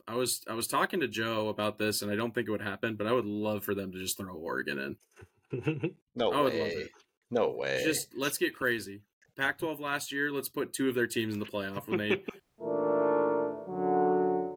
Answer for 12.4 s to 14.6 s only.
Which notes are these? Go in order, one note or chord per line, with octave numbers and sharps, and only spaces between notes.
D#2 A#2 E3 A3 D4 A#4
F#2 D3 F#3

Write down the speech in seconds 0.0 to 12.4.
I was I was talking to Joe about this, and I don't think it would happen, but I would love for them to just throw Oregon in. No I would love way. it. No way. Just let's get crazy. Pac-12 last year, let's put two of their teams in the playoff when they